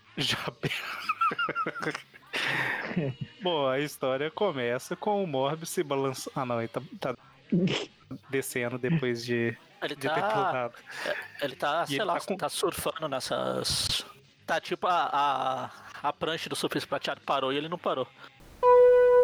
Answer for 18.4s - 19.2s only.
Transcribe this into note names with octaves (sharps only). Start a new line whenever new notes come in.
B4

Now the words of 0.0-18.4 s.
Jabel. Bom, a história começa com o Morbius se balançando. Ah, não, ele tá, tá descendo depois de, ele de tá, ter pulado. Ele tá, e sei ele lá, tá, com... tá, surfando nessas. Tá tipo a, a, a prancha do surfista prateado parou e ele não parou.